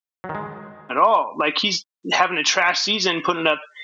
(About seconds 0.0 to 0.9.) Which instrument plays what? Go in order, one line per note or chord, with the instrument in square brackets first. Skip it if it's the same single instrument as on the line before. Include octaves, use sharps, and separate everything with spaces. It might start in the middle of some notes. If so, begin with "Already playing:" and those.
[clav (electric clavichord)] F#3
D#3
G#3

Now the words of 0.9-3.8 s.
at all. Like he's having a trash season, putting up